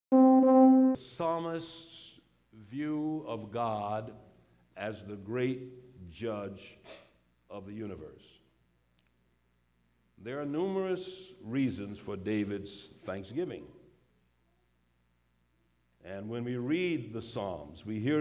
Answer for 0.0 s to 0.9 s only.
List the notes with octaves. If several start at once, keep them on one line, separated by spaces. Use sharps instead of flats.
C4
C4